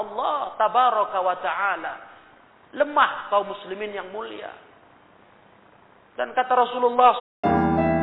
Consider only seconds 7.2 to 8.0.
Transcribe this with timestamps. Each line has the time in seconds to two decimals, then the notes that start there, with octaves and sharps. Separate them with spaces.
7.43 E2 E3 G3 A#3 F5
7.77 E5